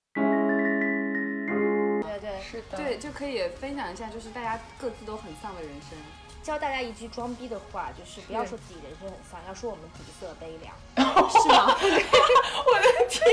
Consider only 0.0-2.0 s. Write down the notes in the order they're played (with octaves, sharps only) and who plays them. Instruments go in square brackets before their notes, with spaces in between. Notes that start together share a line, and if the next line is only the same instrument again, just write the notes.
[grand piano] G#3 C#4 E4 [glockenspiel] B6
[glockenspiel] A#6
A6
B6
A#6
B6
A#6
[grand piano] G#3 C#4 F4 G#4 [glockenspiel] C7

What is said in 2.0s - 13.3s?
对对对，是的，对，就可以分享一下，就是大家各自都很丧的人生。教大家一句装逼的话，就是不要说自己人生很丧，要说我们底色悲凉。是吗？我的天！